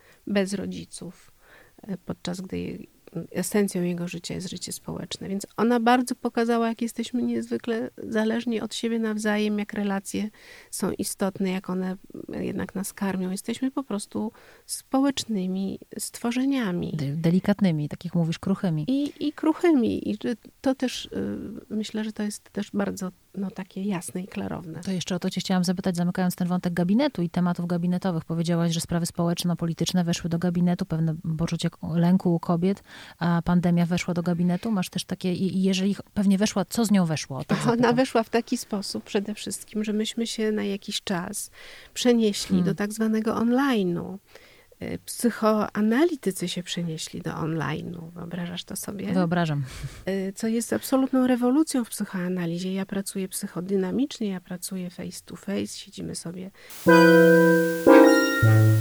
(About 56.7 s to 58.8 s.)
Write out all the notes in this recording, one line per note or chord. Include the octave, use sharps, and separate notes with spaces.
F3 E4 B4 G6
C#4 D#4 E4 G4 A#4 C5
F6 A#6
A2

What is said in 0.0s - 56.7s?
bez rodziców, e, podczas gdy esencją jego życia jest życie społeczne. Więc ona bardzo pokazała, jak jesteśmy niezwykle zależni od siebie nawzajem, jak relacje są istotne, jak one jednak nas karmią. Jesteśmy po prostu społecznymi stworzeniami. Delikatnymi, tak jak mówisz, kruchymi. I, i kruchymi. I to też, y, myślę, że to jest też bardzo no, takie jasne i klarowne. To jeszcze o to cię chciałam zapytać, zamykając ten wątek gabinetu i tematów gabinetowych. Powiedziałaś, że sprawy społeczno-polityczne weszły do gabinetu, pewne poczucie lęku u kobiet, a pandemia weszła do gabinetu. Masz też takie, i jeżeli pewnie weszła, co z nią weszło? Tak Ona weszła w taki sposób przede wszystkim, że myśmy się na jakiś czas przenieśli hmm. do tak zwanego online'u. Y, psychoanalitycy się przenieśli do online'u. Wyobrażasz to sobie? Wyobrażam. Y, co jest absolutną rewolucją w psychoanalizie. Ja pracuję psychodynamicznie, ja pracuję face to face, siedzimy sobie